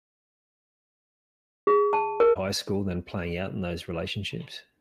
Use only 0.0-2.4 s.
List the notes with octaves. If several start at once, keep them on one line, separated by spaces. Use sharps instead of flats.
G#4
A5
A#4